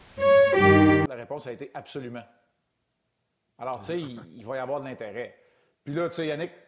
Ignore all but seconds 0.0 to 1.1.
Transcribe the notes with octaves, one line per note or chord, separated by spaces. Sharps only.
C#5
G2 D#3 G4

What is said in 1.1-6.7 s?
la réponse a été absolument. Alors, tu sais, il, va y avoir de l'intérêt. Puis là, tu sais, Yannick,